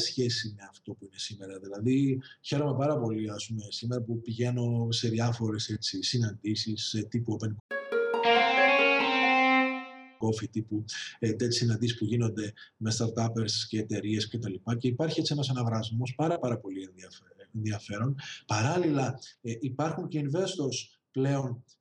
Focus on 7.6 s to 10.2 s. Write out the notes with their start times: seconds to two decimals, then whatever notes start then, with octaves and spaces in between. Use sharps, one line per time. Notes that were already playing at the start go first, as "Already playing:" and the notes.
7.71 C#5
7.92 A#4
8.14 A#5
8.25 A#3
8.35 C4 F#5
8.57 C#5
8.68 C#4
8.78 A#4
9.00 C4 A#5
9.22 F#5